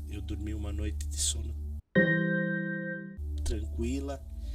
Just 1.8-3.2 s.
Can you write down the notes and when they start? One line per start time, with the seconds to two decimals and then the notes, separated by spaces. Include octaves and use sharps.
1.95 E3 G3 C5 G6 A#6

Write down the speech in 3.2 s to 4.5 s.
tranquila